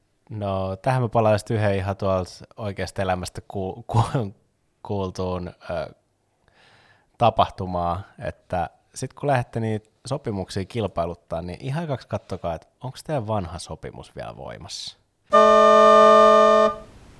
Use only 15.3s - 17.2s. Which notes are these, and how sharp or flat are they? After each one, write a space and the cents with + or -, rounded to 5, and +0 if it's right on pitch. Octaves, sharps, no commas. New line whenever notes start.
A3 -30 D5 +40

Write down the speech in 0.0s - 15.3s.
No tähän mä palaisin yhden ihan tuolta oikeasta elämästä ku, ku, kuultuun ö, tapahtumaa, että sitten kun lähdette niitä sopimuksia kilpailuttaa, niin ihan kaksi kattokaa, että onko teidän vanha sopimus vielä voimassa.